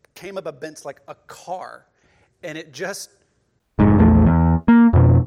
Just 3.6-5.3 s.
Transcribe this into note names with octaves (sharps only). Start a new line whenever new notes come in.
F1 G#2
A#1 E2 A3
E2
A#3
F2 B2